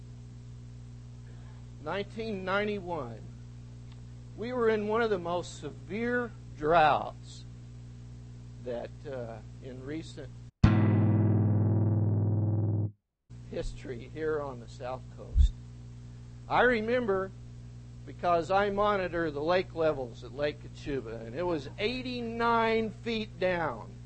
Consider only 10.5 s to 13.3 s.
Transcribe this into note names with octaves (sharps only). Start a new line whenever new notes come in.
G#2 B2 E3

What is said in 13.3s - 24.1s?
history here on the South Coast. I remember because I monitor the lake levels at Lake Cachuma, and it was 89 feet down.